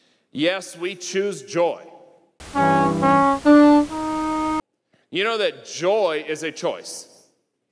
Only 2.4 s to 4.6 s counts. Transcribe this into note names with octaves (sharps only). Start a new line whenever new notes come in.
G2 E3 C#4
C#4
D4
D#4